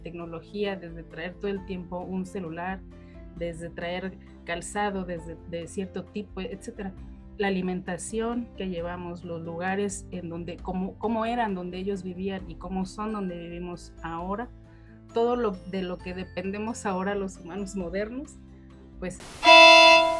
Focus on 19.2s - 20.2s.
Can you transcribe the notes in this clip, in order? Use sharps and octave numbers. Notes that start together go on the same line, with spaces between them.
E4 F5